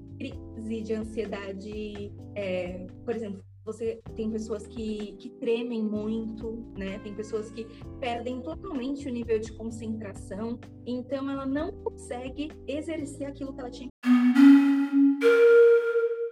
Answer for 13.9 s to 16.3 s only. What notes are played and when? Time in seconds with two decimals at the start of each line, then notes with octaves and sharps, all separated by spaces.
14.04 B3
14.35 C#4
15.22 A#4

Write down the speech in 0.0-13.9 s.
crise de ansiedade, é, por exemplo, você tem pessoas que, que tremem muito, né? Tem pessoas que perdem totalmente o nível de concentração, então ela não consegue exercer aquilo que ela tinha